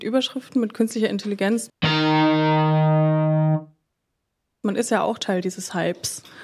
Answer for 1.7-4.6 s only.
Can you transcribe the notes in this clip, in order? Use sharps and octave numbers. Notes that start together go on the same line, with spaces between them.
D#3 A#4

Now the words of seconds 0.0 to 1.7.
Überschriften, mit künstlicher Intelligenz.